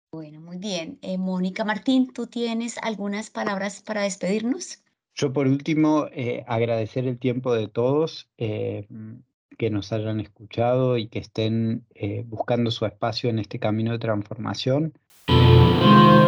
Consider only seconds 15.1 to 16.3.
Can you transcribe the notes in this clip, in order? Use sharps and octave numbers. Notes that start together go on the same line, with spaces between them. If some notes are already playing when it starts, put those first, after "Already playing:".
F2 B2 D3 F3 A4 B5
C3 D#3 G#3 F4 C5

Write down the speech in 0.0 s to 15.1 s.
Bueno, muy bien. Eh, Mónica Martín, ¿tú tienes algunas palabras para despedirnos? Yo por último, eh, agradecer el tiempo de todos eh, que nos hayan escuchado y que estén buscando su espacio en este camino de transformación.